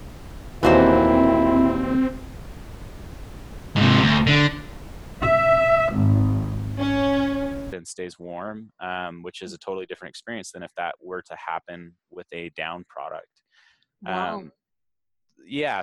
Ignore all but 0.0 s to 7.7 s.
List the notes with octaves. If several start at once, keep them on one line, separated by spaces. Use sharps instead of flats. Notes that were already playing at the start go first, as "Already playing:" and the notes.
D#2 A#2 E3 B3 C4 E4 F#4 C5
G#2 C3
D2
D3
E5
G#1
C#4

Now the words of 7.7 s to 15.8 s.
and stays warm, um, which is a totally different experience than if that were to happen with a down product. Wow. Um, yeah.